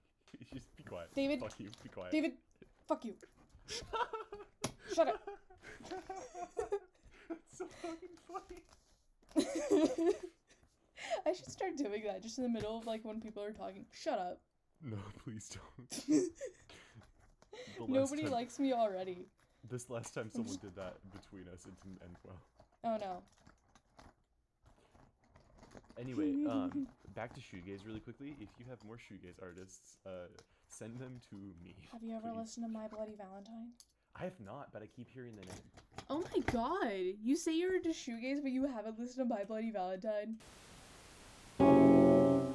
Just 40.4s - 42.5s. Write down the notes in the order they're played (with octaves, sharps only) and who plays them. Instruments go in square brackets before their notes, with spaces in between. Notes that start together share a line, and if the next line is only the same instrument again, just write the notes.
[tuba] F#1 [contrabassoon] C3 [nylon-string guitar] C#4